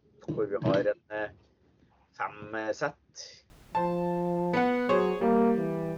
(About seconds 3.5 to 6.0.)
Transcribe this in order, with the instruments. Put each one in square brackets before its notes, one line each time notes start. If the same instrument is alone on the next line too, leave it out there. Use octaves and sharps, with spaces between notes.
[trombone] F3 [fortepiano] C5 A5
[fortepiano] B3 F#5
[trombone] F#3 [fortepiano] G#4 C5 C#5
[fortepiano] G3 [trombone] A#3
[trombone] E3